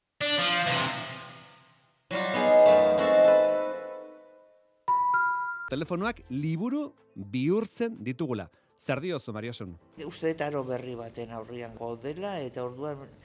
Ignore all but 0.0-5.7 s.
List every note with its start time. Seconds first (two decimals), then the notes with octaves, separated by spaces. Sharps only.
0.21 D4
0.38 F3
0.67 C3 E3
2.11 F#3 G3 F4
2.34 B3 D#4 G#4
2.66 F#2 A3
2.98 G#3 C4 F#4 A4
3.24 A4 B4
4.88 B5
5.14 F6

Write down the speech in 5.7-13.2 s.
telefonoak liburu bihurtzen ditugula. Zer diozu, Mariasun? uste aro berri baten aurrian gaudela, eta orduan